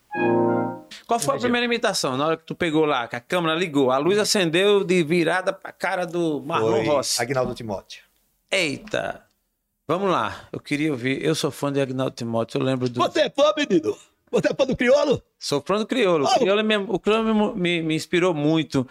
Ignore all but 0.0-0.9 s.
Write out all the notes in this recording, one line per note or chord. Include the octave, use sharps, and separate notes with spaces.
A#2 F3 C4 D#4 G#5
F5